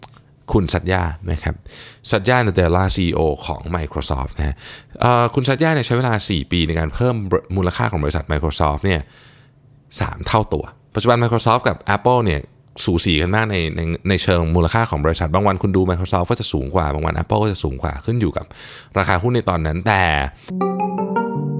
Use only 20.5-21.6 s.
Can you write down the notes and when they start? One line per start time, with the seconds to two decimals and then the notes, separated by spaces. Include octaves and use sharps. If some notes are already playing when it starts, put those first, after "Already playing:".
Already playing: F#3
20.61 C4 G4
20.79 G3 G#4
20.98 G3 A4
21.16 A#3 A#4
21.35 D3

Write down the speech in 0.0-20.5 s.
คุณสัตยานะครับ สัตยาเดลลาซีโอของ Microsoft นะฮะ คุณสัตยาเนี่ยใช้เวลา 4 ปีในการเพิ่ม มูลค่าของบริษัท Microsoft เนี่ย สเท่าตัว ปัจจุบัน Microsoft กับ Apple เนี่ย สูสีกันมากในในในเชิงมูลค่าของบริษัท บางวันคุณดู Microsoft ก็จะสูงกว่า บางวัน Apple ก็จะสูงกว่าขึ้นอยู่กับ ราคาหุ้นในตอนนั้นแต่